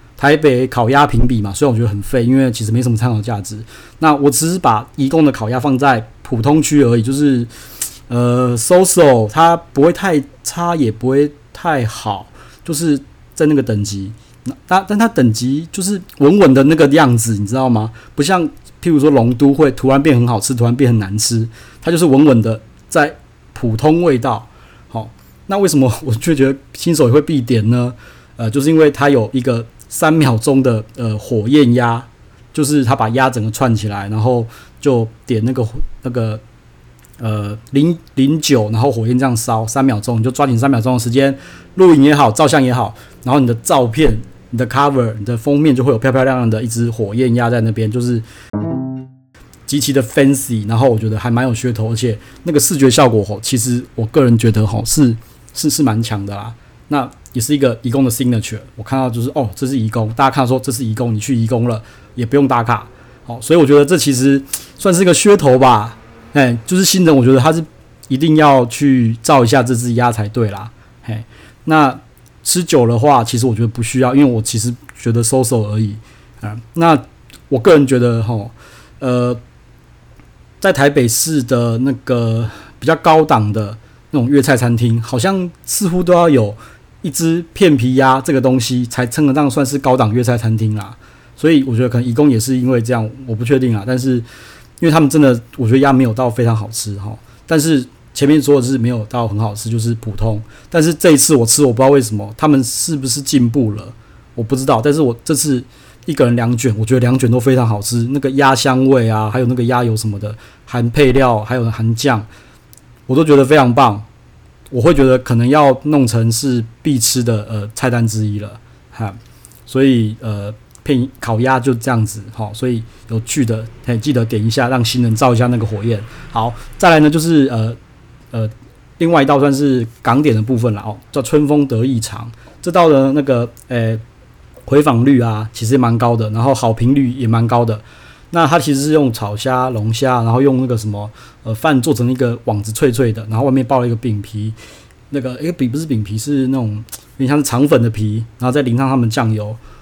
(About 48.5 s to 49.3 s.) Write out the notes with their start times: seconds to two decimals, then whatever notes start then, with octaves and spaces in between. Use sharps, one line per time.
48.53 G#2
48.62 E3
48.71 C3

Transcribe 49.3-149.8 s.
极其的 fancy，然后我觉得还蛮有噱头，而且那个视觉效果吼，其实我个人觉得吼是 是是蛮强的啦。那也是一个移宫的 signature，我看到就是哦，这是移宫，大家看到说这是移宫，你去移宫了 也不用打卡，好，所以我觉得这其实算是一个噱头吧，哎，就是新人，我觉得他是。一定要去照一下这只鸭才对啦，嘿，那 吃久的话，其实我觉得不需要，因为我其实觉得 so so 而已，啊，那我个人觉得哈，呃，在台北市的那个比较高档的那种粤菜餐厅，好像似乎都要有一只片皮鸭这个东西才称得上算是高档粤菜餐厅啦，所以我觉得可能一共也是因为这样，我不确定啊，但是因为他们真的，我觉得鸭没有到非常好吃哈，但是。前面说的是没有到很好吃，就是普通。但是这一次我吃，我不知道为什么他们是不是进步了，我不知道。但是我这次一个人两卷，我觉得两卷都非常好吃。那个鸭香味啊，还有那个鸭油什么的，含配料，还有含酱，我都觉得非常棒。我会觉得可能要弄成是必吃的呃菜单之一了哈。所以呃，配烤鸭就这样子哈。所以有趣的，嘿，记得点一下，让新人照一下那个火焰。好，再来呢就是呃。呃，另外一道算是港点的部分了哦，叫春风得意肠。这道的那个呃回访率啊，其实蛮高的，然后好评率也蛮高的。那它其实是用炒虾、龙虾，然后用那个什么呃饭做成一个网子脆脆的，然后外面包了一个饼皮，那个一个饼不是饼皮，是那种有点像是肠粉的皮，然后再淋上他们酱油。